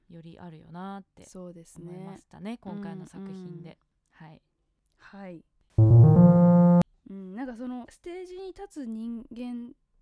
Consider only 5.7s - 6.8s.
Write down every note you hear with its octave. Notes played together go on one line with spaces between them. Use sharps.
A2
A#2
D#3
F3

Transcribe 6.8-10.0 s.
うん、なんかそのステージに立つ人間